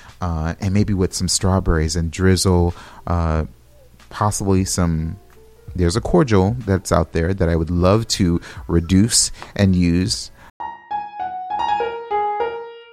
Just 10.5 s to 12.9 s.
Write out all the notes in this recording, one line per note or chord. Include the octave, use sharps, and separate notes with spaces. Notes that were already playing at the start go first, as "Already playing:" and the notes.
A#5
G#5
F#5
G#5
A#5
G#5
A#4
G#4
A#4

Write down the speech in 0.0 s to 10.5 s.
uh, and maybe with some strawberries and drizzle, uh, possibly some there's a cordial that's out there that I would love to reduce and use